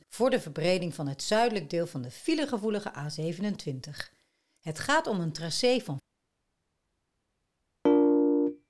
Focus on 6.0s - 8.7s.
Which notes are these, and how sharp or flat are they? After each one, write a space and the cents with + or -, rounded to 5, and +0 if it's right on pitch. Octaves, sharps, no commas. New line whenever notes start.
D4 -15 F4 +0 A#4 +10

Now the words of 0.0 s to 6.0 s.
voor de verbreding van het zuidelijk deel van de filegevoelige A27. Het gaat om een tracé van